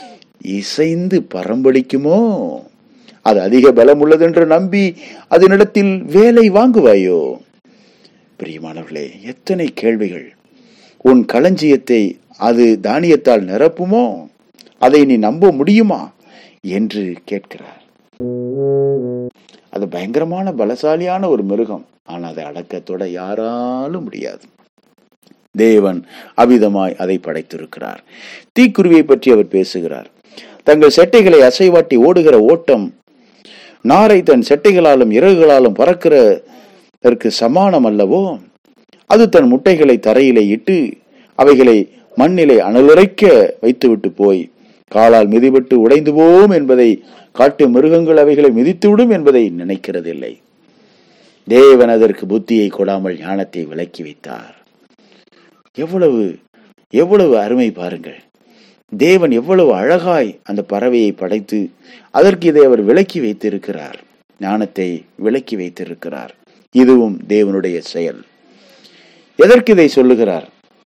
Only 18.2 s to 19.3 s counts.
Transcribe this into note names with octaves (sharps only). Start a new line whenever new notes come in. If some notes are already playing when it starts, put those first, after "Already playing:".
Already playing: B2
C#3
B2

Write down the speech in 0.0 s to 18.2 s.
இசைந்து பரம்படிக்குமோ அது அதிக பலம் உள்ளதென்று நம்பி அதனிடத்தில் வேலை வாங்குவாயோ? பிரியமானவர்களே எத்தனை கேள்விகள். உன் களஞ்சியத்தை அது தானியத்தால் நிரப்புமோ? அதை நீ நம்ப முடியுமா? என்று கேட்கிறார்.